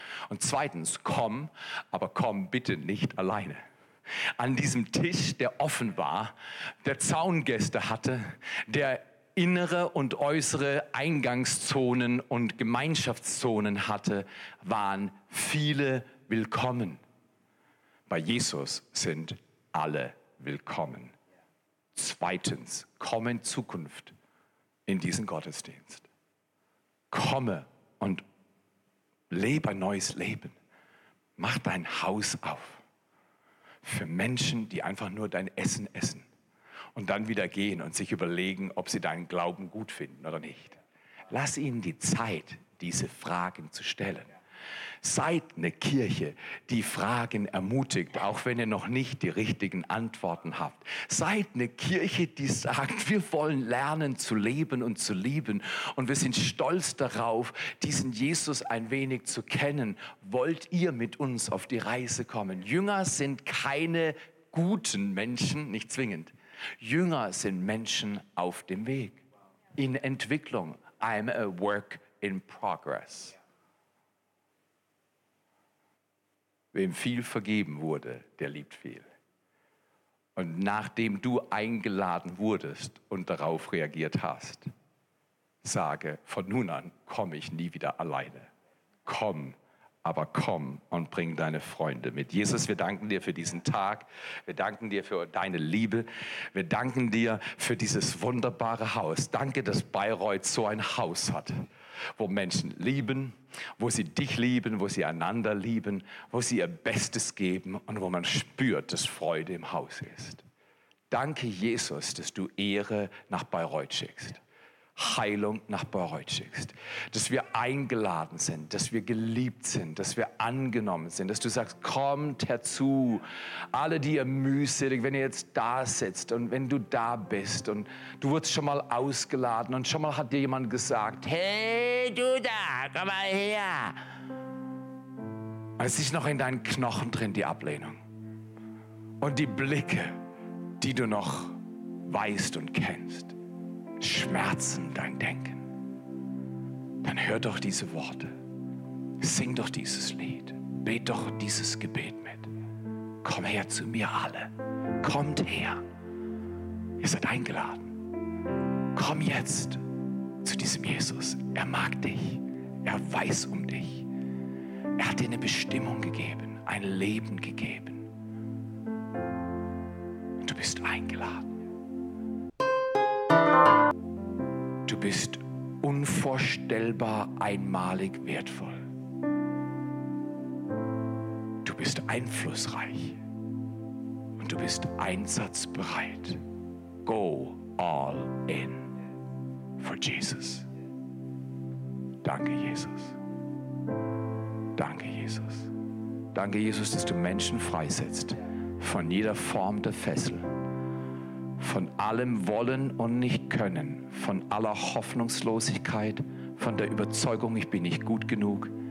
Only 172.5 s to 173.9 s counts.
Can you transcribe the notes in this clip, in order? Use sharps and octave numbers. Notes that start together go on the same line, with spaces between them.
C5
G#4
E3 D4
D4
C4
A2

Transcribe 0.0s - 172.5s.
Und zweitens, komm, aber komm bitte nicht alleine. An diesem Tisch, der offen war, der Zaungäste hatte, der innere und äußere Eingangszonen und Gemeinschaftszonen hatte, waren viele willkommen. Bei Jesus sind alle willkommen. Zweitens, komm in Zukunft in diesen Gottesdienst. Komme und Lebe ein neues Leben. Mach dein Haus auf. Für Menschen, die einfach nur dein Essen essen und dann wieder gehen und sich überlegen, ob sie deinen Glauben gut finden oder nicht. Lass ihnen die Zeit, diese Fragen zu stellen. Seid eine Kirche, die Fragen ermutigt, auch wenn ihr noch nicht die richtigen Antworten habt. Seid eine Kirche, die sagt, wir wollen lernen zu leben und zu lieben. Und wir sind stolz darauf, diesen Jesus ein wenig zu kennen. Wollt ihr mit uns auf die Reise kommen? Jünger sind keine guten Menschen, nicht zwingend. Jünger sind Menschen auf dem Weg, in Entwicklung. I'm a work in progress. Wem viel vergeben wurde, der liebt viel. Und nachdem du eingeladen wurdest und darauf reagiert hast, sage, von nun an komme ich nie wieder alleine. Komm aber komm und bring deine Freunde mit. Jesus, wir danken dir für diesen Tag. Wir danken dir für deine Liebe. Wir danken dir für dieses wunderbare Haus. Danke, dass Bayreuth so ein Haus hat, wo Menschen lieben, wo sie dich lieben, wo sie einander lieben, wo sie ihr Bestes geben und wo man spürt, dass Freude im Haus ist. Danke, Jesus, dass du Ehre nach Bayreuth schickst. Heilung nach Bayreuth schickst. Dass wir eingeladen sind, dass wir geliebt sind, dass wir angenommen sind, dass du sagst, kommt herzu. Alle, die ihr mühselig, wenn ihr jetzt da sitzt und wenn du da bist und du wurdest schon mal ausgeladen und schon mal hat dir jemand gesagt, hey du da, komm mal her. Es ist noch in deinen Knochen drin, die Ablehnung. Und die Blicke, die du noch weißt und kennst schmerzen dein Denken, dann hör doch diese Worte. Sing doch dieses Lied. Bet doch dieses Gebet mit. Komm her zu mir alle. Kommt her. Ihr seid eingeladen. Komm jetzt zu diesem Jesus. Er mag dich. Er weiß um dich. Er hat dir eine Bestimmung gegeben, ein Leben gegeben. Und du bist eingeladen.